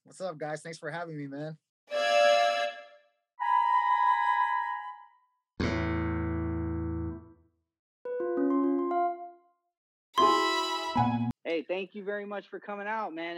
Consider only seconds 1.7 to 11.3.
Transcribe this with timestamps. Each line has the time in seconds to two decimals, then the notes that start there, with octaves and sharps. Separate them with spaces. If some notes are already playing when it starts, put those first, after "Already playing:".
1.93 D5 F5 E6 G#6
3.40 G#5 A#5 B5
5.60 E2 A2
8.05 B4
8.20 F4
8.37 C#4
8.50 C6
8.64 F4
8.79 C6
8.91 F5
10.18 E4 F#4 G#4 E5 B5 C6
10.95 A#2 B3 F#5 G#5 B5